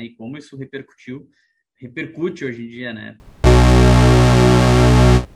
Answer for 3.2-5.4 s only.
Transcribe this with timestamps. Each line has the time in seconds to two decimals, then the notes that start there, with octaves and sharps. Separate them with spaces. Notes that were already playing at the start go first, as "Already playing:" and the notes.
3.44 B1 B2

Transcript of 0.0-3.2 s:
E como isso repercutiu, repercute hoje em dia, né?